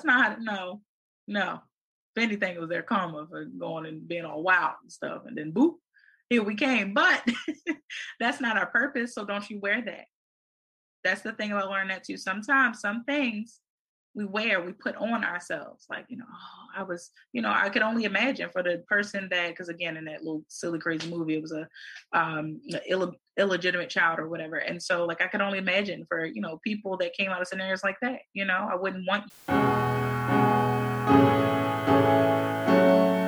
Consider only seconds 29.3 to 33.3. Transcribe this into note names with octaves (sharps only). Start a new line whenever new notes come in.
E2 B2 G#3
E2 B2 G#3
A2 E3 A3 C#4 G#4
A2 E3 A3 C#4 G#4
F#3 A3 C#4 F#4